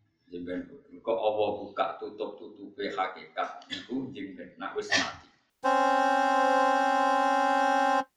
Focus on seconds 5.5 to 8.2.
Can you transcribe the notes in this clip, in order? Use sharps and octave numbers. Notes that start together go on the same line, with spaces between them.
C4 C#4 C5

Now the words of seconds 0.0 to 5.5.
jengben kok Allah buka tutup tutup hakikat itu jengben nak wis mati.